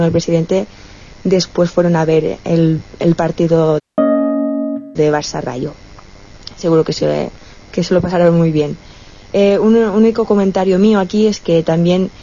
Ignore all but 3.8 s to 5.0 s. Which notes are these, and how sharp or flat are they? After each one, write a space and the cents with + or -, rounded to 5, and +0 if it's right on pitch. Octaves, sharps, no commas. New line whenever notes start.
A#3 +0 C#4 +20 D#5 +0